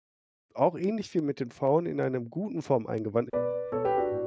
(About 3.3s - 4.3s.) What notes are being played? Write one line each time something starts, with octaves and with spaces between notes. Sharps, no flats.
B2 B4 D5
B2 A4 C#5
G4 B4
D4 F#4
A2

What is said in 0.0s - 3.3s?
auch ähnlich wie mit den Frauen, in einem guten Form eingewandt.